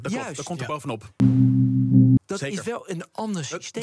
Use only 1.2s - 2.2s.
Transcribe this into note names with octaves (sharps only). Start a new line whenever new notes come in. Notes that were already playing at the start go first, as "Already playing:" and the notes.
Already playing: B2 G3 C4
B2 G3 C4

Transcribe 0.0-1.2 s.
Dat, Juist. dat komt er bovenop.